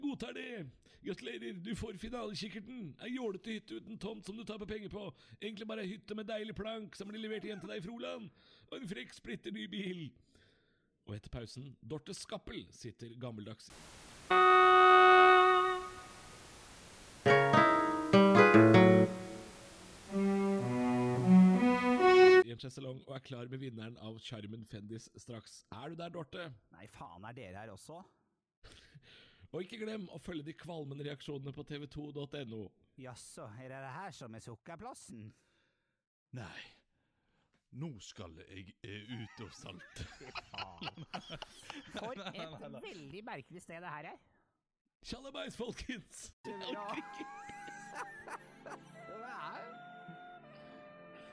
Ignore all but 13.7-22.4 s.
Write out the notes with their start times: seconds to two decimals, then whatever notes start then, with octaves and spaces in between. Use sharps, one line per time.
14.31 F#4 D#6
17.26 C#3 A#4 C#5
17.53 D#4 E4
18.13 G3
18.35 F4 G#4 B4
18.54 A2
18.74 F#3
20.09 G3
20.65 B2
21.22 F#3
21.58 B3
22.02 F#4